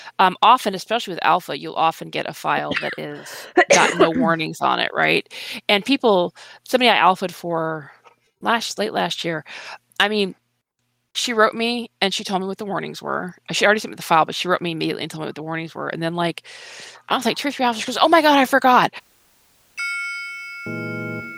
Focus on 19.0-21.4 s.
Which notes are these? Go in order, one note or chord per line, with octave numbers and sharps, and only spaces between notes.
F6 C#7 E7
A#2 E3 G#3